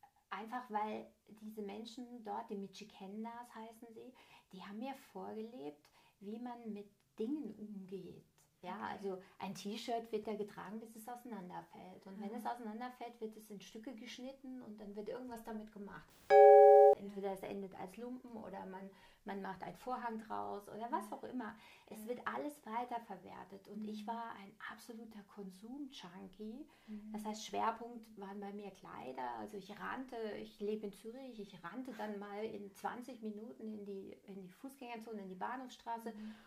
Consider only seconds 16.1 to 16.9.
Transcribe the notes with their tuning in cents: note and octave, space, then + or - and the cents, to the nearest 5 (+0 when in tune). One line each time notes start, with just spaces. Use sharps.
G#4 +0 C#5 +40 G5 +0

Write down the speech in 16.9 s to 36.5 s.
Entweder es endet als Lumpen oder man man macht einen Vorhang draus oder was auch immer. Es wird alles weiterverwertet und ich mhm. war ein absoluter Konsum-Junkie. Mhm. Das heißt, Schwerpunkt waren bei mir Kleider. Also ich rannte, ich lebe in Zürich, ich rannte dann mal in 20 Minuten in die, in die Fußgängerzone, in die Bahnhofstraße mhm.